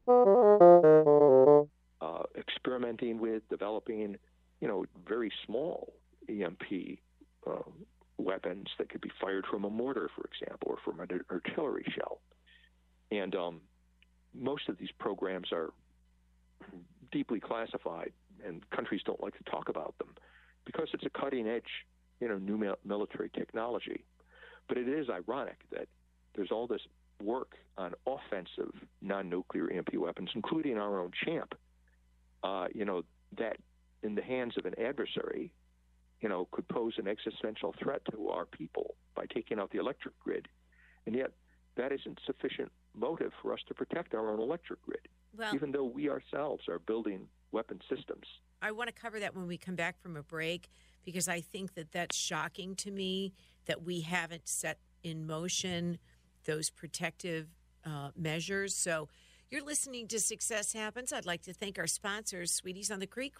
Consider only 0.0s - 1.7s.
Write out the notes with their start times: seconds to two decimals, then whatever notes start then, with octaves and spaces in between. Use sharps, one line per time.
0.08 B3
0.25 G3
0.35 B3
0.42 G#3
0.60 F3
0.83 D#3
1.06 D3
1.20 D3
1.29 C3
1.46 D3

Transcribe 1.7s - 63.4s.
uh, experimenting with developing, you know, very small EMP uh, weapons that could be fired from a mortar, for example, or from an artillery shell. And um, most of these programs are deeply classified, and countries don't like to talk about them because it's a cutting edge, you know, new military technology. But it is ironic that there's all this work on offensive non-nuclear EMP weapons, including our own CHAMP. Uh, you know that in the hands of an adversary, you know, could pose an existential threat to our people by taking out the electric grid, and yet that isn't sufficient motive for us to protect our own electric grid, well, even though we ourselves are building weapon systems. I want to cover that when we come back from a break because I think that that's shocking to me that we haven't set in motion those protective uh, measures. So you're listening to Success Happens. I'd like to thank our sponsors, Sweeties on the Creek.